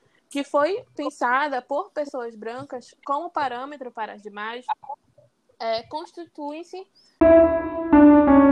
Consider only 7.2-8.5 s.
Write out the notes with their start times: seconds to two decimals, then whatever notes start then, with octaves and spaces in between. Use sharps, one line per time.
7.21 E4
7.93 D4
8.27 C#4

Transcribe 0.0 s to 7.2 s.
que foi pensada por pessoas brancas como parâmetro para as demais, é, constituem-se